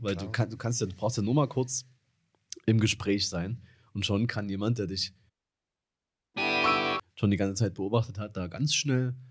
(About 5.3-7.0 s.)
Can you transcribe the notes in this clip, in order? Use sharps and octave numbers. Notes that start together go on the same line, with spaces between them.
D3 B3 D4 E4 G4 D#7
C#6 E6 D7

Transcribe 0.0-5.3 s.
Weil du, kann, du kannst ja, du brauchst ja nur mal kurz im Gespräch sein und schon kann jemand, der dich